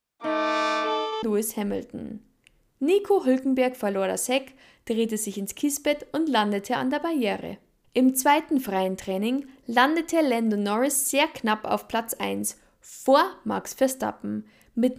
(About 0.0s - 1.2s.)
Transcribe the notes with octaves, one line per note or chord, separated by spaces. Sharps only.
A3 D#4 D6
A4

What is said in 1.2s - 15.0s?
Lewis Hamilton. Nico Hülkenberg verlor das Heck, drehte sich ins Kiesbett und landete an der Barriere. Im zweiten freien Training landete Lando Norris sehr knapp auf Platz 1 vor Max Verstappen mit